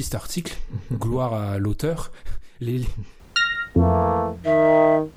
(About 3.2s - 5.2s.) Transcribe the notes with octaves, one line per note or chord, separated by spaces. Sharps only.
F6 A#6
F2 E3 A3 A#3
D#3 E5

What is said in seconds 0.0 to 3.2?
cet article, gloire à l'auteur, les,